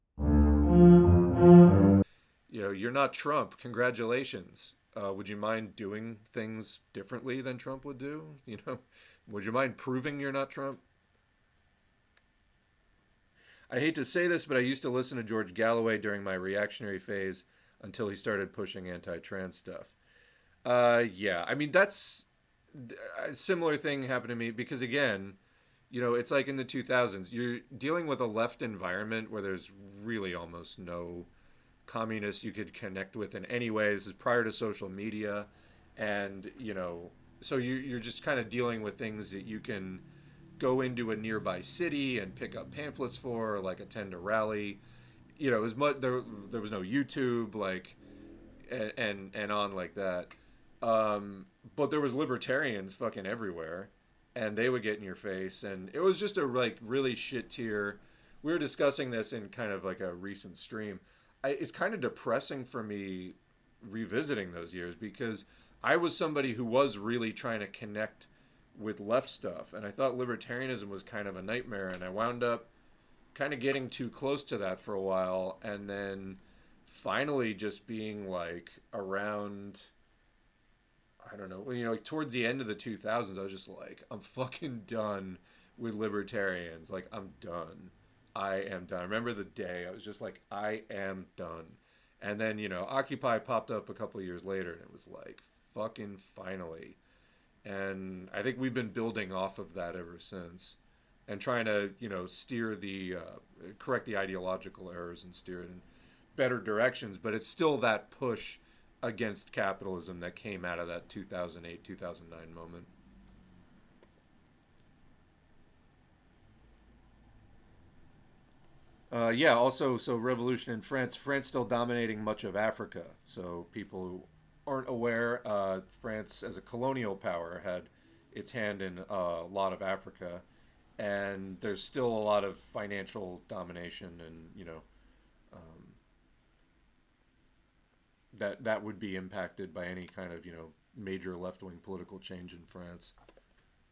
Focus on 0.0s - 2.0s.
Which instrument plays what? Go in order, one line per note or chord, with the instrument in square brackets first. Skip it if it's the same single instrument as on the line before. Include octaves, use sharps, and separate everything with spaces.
[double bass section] D2
F3
F2
F3
G2